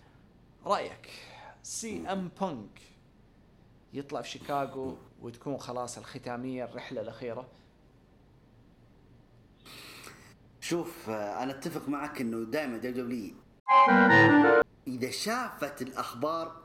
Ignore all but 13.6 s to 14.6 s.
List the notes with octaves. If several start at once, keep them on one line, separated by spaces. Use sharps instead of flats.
C#5 G5 G#5 C6
G3 A#3 B3 A#4 B4 G5
A2 D3 E4 B4 A5 A#5
D4
F4 A4 A#4 D5 F5 F#5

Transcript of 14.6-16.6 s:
إذا شافت الأخبار